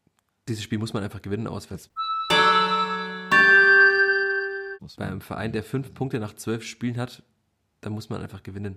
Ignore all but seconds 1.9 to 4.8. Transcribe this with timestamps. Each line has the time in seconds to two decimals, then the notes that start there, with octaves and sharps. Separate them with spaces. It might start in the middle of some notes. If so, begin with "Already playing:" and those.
1.97 E6
2.30 F#3 A4 D5
3.32 G4 C#6 G6 A6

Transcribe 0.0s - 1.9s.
dieses Spiel muss man einfach gewinnen auswärts.